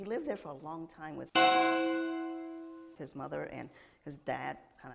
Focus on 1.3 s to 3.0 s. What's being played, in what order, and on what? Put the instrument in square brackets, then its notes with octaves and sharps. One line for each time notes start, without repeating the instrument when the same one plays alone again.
[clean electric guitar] E4 C5 F#5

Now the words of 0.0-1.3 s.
lived there for a long time with